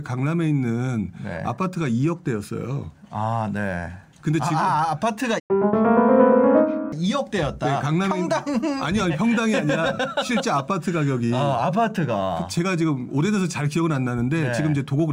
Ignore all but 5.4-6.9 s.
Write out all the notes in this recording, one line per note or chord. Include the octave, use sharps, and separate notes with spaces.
G3
G#3
A3
A#3
B3
C4
B3
B3
C#4
D#4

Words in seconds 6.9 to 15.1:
2억대였다. 네, 강남에 평당 아니 아니 평당이 아니라 실제 아파트 가격이 아, 아파트가 제가 지금 오래돼서 잘 기억은 안 나는데 네. 지금 이제 도곡